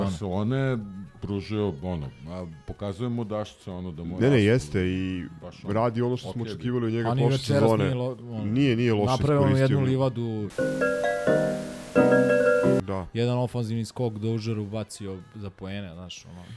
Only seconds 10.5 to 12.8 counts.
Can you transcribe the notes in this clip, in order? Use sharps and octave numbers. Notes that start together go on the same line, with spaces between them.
D#3 G3 C4 C5
B4 D5
D5 F5
D#3 G3 B3 C5 D#5
C3 G3 B3 D#4 B4 D5
B4 D5
B4 D5
C5
B4 D5
C3 G3 F4